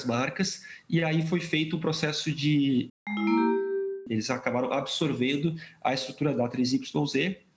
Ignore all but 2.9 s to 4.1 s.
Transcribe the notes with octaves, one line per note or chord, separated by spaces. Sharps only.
G#3
E4
A#3
G4